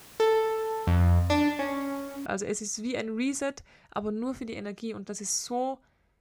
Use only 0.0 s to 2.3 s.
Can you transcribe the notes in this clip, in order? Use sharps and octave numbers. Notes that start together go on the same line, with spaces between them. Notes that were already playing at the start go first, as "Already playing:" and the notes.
A4
F2
D4
C#4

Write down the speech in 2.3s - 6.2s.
Also es ist wie ein Reset, aber nur für die Energie und das ist so